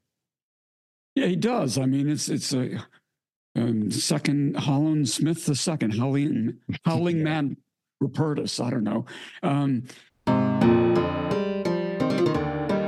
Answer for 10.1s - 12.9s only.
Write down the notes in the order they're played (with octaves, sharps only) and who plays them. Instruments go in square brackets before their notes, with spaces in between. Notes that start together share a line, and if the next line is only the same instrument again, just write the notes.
[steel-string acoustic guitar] G#2 [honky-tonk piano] C3
[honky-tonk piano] F2 [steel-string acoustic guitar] A#2
[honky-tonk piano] F2 [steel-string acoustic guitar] D3
[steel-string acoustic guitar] G3 [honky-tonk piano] G#3
[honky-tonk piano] F3 [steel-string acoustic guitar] G3
[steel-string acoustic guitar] D#3 [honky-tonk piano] C4
[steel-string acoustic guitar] G3
F3
D#3
[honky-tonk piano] D#2 [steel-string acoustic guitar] D3
[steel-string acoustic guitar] D#3 [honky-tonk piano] G3